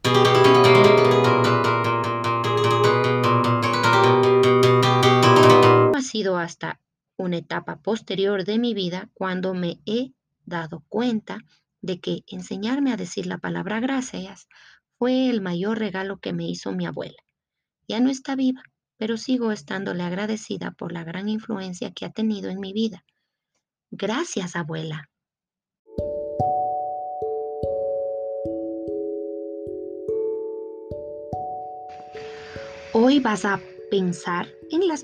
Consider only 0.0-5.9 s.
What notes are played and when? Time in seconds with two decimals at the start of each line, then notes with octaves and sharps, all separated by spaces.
0.04 B2 G#4
0.14 G4
0.25 B2 G4
0.35 E4
0.44 B2 C#4
0.54 B3
0.64 B2 A#3
0.75 G#3
0.84 B2 A#3
0.97 B3
1.04 B2
1.11 G#4
1.24 A#2 A#4
1.44 A#2 B4
1.64 A#2 A#4
1.84 A#2
2.04 A#2
2.24 A#2
2.44 A#2 G#4
2.57 G#4
2.64 A#2
2.70 G#4
2.84 B2 B4
3.04 B2
3.24 A#2
3.44 A#2
3.62 A#2 C#5
3.73 B4
3.83 A#2 A#4
3.93 G4
4.03 B2
4.23 B2
4.43 B2
4.63 B2
4.83 B2 G4
5.03 B2 G4
5.23 A#2 E4
5.36 D#4
5.43 A#2
5.50 B3
5.63 A#2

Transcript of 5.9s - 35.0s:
ha sido hasta una etapa posterior de mi vida cuando me he dado cuenta de que enseñarme a decir la palabra gracias fue el mayor regalo que me hizo mi abuela. Ya no está viva, pero sigo estándole agradecida por la gran influencia que ha tenido en mi vida. Gracias, abuela. Hoy vas a pensar en las